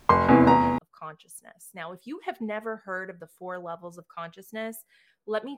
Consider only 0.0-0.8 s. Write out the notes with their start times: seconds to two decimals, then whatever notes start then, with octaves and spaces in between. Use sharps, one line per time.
0.09 F1 C6
0.29 E2 C3 E3
0.47 E2 A#5